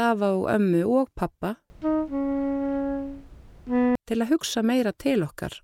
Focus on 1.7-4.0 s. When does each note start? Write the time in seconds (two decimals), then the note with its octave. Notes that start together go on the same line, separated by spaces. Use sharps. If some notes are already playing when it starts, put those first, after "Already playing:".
1.84 D#4
2.10 C#4
3.69 B3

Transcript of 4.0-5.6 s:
til að hugsa meira til okkar